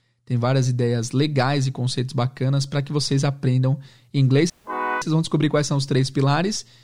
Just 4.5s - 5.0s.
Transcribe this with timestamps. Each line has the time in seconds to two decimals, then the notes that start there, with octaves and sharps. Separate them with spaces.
4.67 G#3 B3 D#4 F#4 B4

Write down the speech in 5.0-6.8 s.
Vocês vão descobrir quais são os três pilares